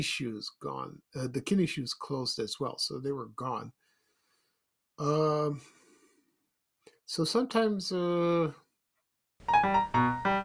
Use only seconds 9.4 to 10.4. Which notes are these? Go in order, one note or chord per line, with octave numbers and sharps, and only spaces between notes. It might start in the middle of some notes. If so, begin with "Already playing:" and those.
A#5
G#5
G3
A#5
B2 A#5
G3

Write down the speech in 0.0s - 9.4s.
shoes gone. Uh, the Kinney shoes closed as well, so they were gone. Um, so sometimes uh,